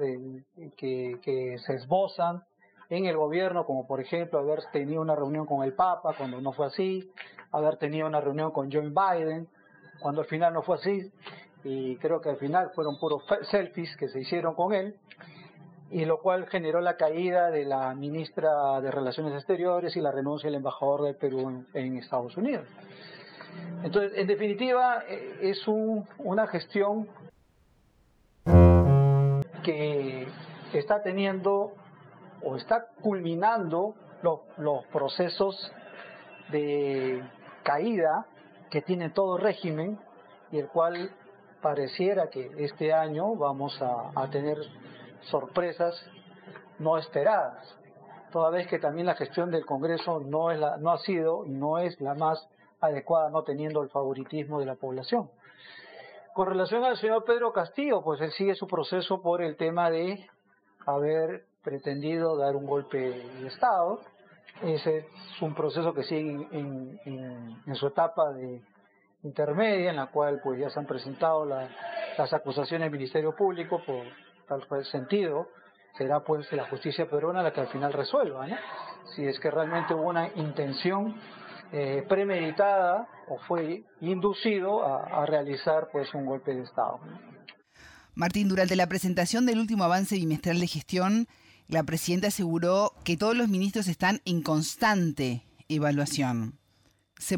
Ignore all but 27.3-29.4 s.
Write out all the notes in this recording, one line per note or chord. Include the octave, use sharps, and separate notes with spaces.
F2
C#3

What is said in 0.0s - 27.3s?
de, que, se esbozan en el gobierno, como por ejemplo haber tenido una reunión con el Papa cuando no fue así, haber tenido una reunión con Joe Biden cuando al final no fue así, y creo que al final fueron puros selfies que se hicieron con él, y lo cual generó la caída de la ministra de Relaciones Exteriores y la renuncia del embajador del Perú en, Estados Unidos. Entonces, en definitiva, eh, es una gestión